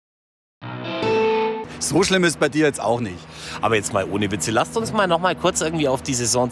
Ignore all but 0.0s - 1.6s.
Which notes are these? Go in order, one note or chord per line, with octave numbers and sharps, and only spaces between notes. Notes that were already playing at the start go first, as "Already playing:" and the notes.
B1
E4 C5
A3 B3 A4